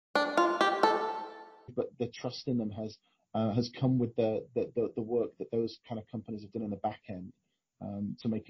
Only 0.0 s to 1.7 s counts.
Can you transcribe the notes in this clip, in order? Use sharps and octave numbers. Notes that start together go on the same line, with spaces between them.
D4
F4
G4
A4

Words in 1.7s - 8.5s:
but the trust in them has uh, has come with the, the, the work that those kind of companies have done in the back end um, to make